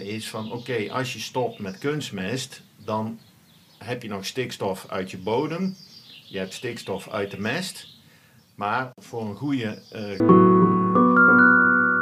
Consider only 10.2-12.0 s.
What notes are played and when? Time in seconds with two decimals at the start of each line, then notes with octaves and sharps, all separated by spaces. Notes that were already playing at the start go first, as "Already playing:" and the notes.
Already playing: A2 B3
10.29 F#3 C#6
10.62 F#3
10.95 B3 D6
11.17 F6
11.28 B3
11.39 F#6